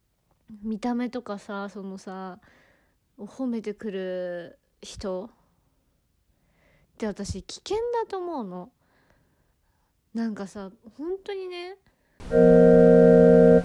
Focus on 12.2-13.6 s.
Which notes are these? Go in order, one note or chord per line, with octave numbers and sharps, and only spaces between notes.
F3 B3 A#4 C5 D#5